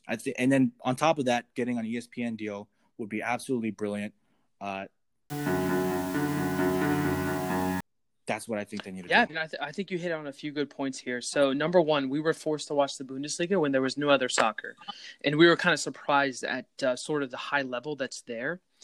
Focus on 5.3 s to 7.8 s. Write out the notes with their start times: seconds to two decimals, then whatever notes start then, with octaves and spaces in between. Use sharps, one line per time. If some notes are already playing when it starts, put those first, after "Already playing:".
Already playing: D3
5.46 F#2
5.69 F#2
5.91 F#2
6.14 D3
6.37 F#2
6.59 F#2
6.81 D3
7.04 F#2
7.27 F#2
7.50 F#2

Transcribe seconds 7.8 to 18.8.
that's what I think they need to yeah, do. Yeah, I, th- I think you hit on a few good points here. So, number one, we were forced to watch the Bundesliga when there was no other soccer. And we were kind of surprised at uh, sort of the high level that's there.